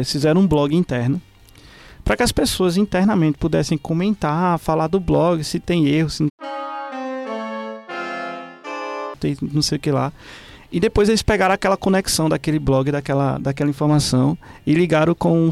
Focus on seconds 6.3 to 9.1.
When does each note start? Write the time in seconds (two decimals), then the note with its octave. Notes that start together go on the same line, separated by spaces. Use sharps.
6.41 C#4 D#4
6.91 C4
7.26 A3 C#5
7.89 E3 F3 G#3 C4 C#4 F4
8.64 D4 E4 G#4 C5 D5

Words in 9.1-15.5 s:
tem não sei o que lá. E depois eles pegaram aquela conexão daquele blog, daquela, daquela informação, e ligaram com um